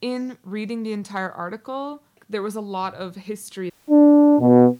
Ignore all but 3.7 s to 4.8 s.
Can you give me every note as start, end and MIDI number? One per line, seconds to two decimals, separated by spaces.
3.89 4.34 62
4.39 4.66 47